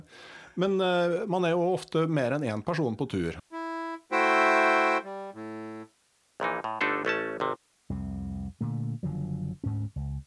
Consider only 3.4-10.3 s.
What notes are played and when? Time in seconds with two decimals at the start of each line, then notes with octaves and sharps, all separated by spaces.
3.52 E4
4.12 A3 E4 F#4 C5 E5 G5
5.03 G3
5.34 A2
6.40 A#1 A#2 E3 D#4
6.64 A2
6.81 G1 D3 A3 D4 D#4 A4
7.05 A1 A3 C#4 A5
7.40 G#1 C3
7.90 C2 F2 C3
8.61 A#2 D3 A3
9.03 F#1 D3 F3 F#3
9.64 D2 G#2 C#4
9.96 C#2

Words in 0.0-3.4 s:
Men uh, man er jo ofte mer enn én person på tur.